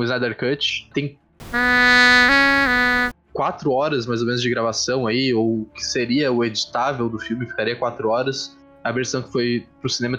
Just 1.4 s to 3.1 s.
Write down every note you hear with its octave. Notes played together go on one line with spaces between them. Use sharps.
B3
C#4
B3